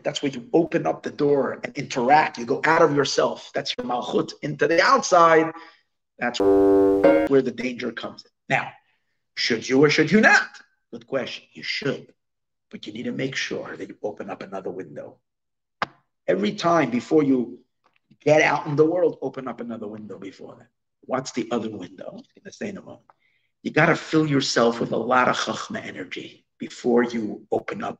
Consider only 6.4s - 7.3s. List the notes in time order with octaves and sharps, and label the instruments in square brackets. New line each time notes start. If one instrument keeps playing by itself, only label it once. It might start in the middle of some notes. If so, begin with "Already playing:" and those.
Already playing: [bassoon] G2
[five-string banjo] D#4 A#4 C#5 F5